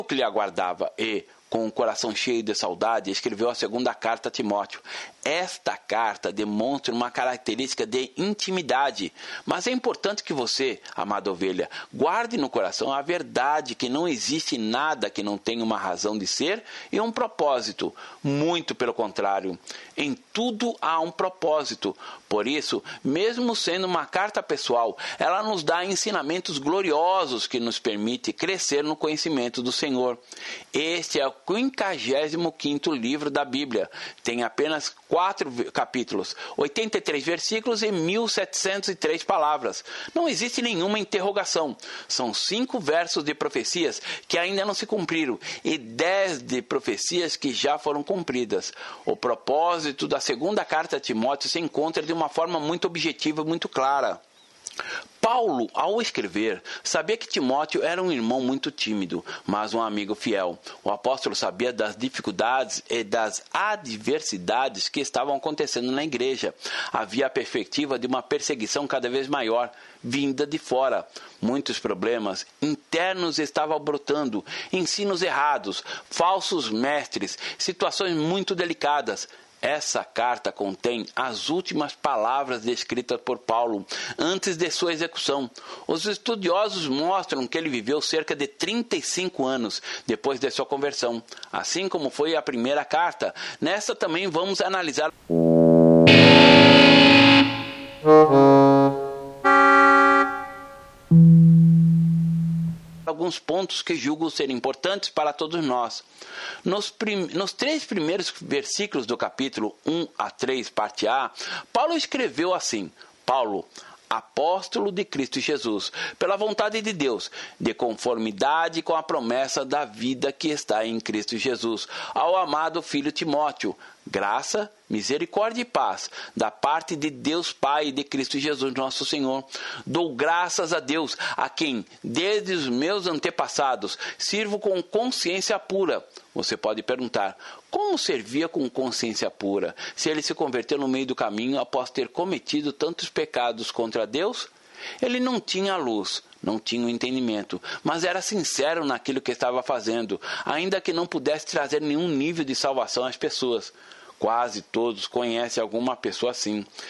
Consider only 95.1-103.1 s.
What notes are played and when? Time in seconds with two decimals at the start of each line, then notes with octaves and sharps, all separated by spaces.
95.31 E2
96.07 C#4 A4
98.04 D#3
98.27 C#3
99.44 C#4 G4
101.11 E2 E3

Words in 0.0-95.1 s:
que lhe aguardava e, com o coração cheio de saudade, escreveu a segunda carta a Timóteo. Esta carta demonstra uma característica de intimidade, mas é importante que você, amada ovelha, guarde no coração a verdade que não existe nada que não tenha uma razão de ser e um propósito. Muito pelo contrário, em tudo há um propósito. Por isso, mesmo sendo uma carta pessoal, ela nos dá ensinamentos gloriosos que nos permite crescer no conhecimento do Senhor. Este é o 55 livro da Bíblia. Tem apenas quatro capítulos, 83 versículos e 1703 palavras. Não existe nenhuma interrogação. São cinco versos de profecias que ainda não se cumpriram e dez de profecias que já foram cumpridas. O propósito da segunda carta a Timóteo se encontra de uma forma muito objetiva e muito clara. Paulo, ao escrever, sabia que Timóteo era um irmão muito tímido, mas um amigo fiel. O apóstolo sabia das dificuldades e das adversidades que estavam acontecendo na igreja. Havia a perspectiva de uma perseguição cada vez maior, vinda de fora. Muitos problemas internos estavam brotando, ensinos errados, falsos mestres, situações muito delicadas. Essa carta contém as últimas palavras descritas por Paulo antes de sua execução. Os estudiosos mostram que ele viveu cerca de 35 anos depois de sua conversão, assim como foi a primeira carta. Nessa também vamos analisar